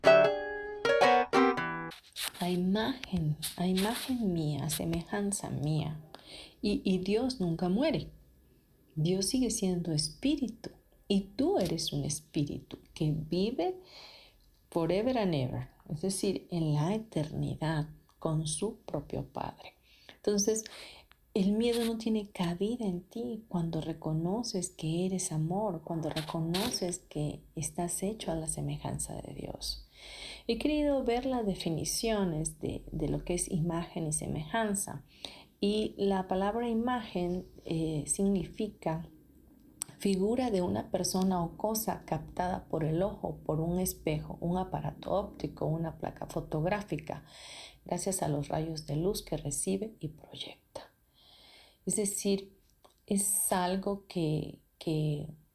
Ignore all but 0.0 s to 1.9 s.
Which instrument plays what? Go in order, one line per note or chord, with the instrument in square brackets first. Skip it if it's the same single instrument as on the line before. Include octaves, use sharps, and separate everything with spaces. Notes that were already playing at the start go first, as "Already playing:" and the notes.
[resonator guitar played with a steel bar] D3 F#3 G4 E5
G#4
A#4 C#5
B3 A#4 C5 C#5 F#5 G#5
B3 C4 G4 A#4
E3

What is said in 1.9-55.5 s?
A imagen, a imagen mía, a semejanza mía. Y, y Dios nunca muere. Dios sigue siendo espíritu y tú eres un espíritu que vive forever and ever, es decir, en la eternidad con su propio Padre. Entonces, el miedo no tiene cabida en ti cuando reconoces que eres amor, cuando reconoces que estás hecho a la semejanza de Dios. He querido ver las definiciones de, lo que es imagen y semejanza. Y la palabra imagen eh, significa figura de una persona o cosa captada por el ojo, por un espejo, un aparato óptico, una placa fotográfica, gracias a los rayos de luz que recibe y proyecta. Es decir, es algo que, que